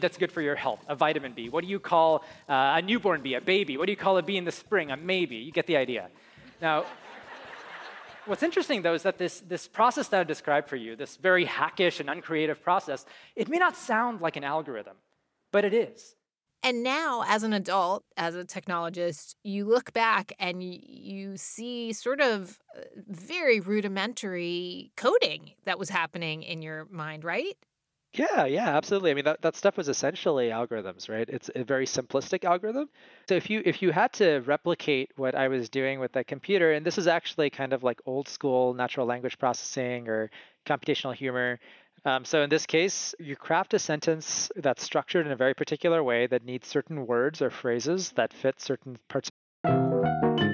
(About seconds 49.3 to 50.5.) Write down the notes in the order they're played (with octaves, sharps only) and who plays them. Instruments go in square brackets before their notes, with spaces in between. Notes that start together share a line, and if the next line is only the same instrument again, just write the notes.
[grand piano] C3 F5 [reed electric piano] E3 E5
[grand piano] B3 G4
[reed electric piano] D#2 F#5 [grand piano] F5
[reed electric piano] D#3 A#3 F#4
[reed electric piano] G#2 D3 F4 [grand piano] A6 F#7